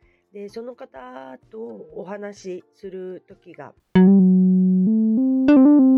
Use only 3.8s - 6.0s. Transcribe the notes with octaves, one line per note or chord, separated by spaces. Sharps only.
F#3
G3
F#3
A3
C4
D4
C4
D4
C4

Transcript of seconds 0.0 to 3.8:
で、その方とお話しする時が、